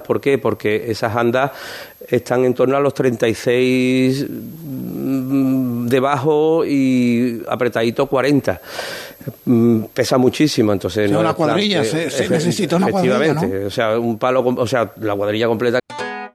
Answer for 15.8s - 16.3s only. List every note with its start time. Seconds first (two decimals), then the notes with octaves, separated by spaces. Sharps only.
15.90 D4
15.99 G#3 B3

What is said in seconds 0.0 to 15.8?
¿Por qué? Porque esas andas están en torno a los 36 mm, debajo y apretadito 40. Mm, pesa muchísimo, entonces... una cuadrilla, se, necesita una cuadrilla, o sea, un palo, o sea, la cuadrilla completa